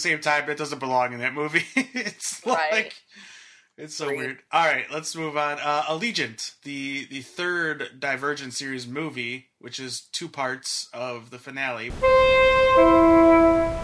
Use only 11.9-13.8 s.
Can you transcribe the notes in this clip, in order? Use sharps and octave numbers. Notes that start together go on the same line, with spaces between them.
C5
E4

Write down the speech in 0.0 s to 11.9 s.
same time, it doesn't belong in that movie. it's Right. like it's so weird. All right, let's move on. Uh, Allegiant, the the third Divergent series movie, which is two parts of the finale,